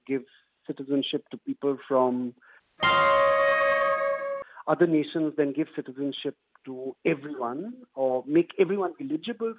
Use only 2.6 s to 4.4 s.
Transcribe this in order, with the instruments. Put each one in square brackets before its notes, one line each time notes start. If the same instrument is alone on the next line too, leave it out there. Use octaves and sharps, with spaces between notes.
[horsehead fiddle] C#5 [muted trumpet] D#5 [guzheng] F5 C6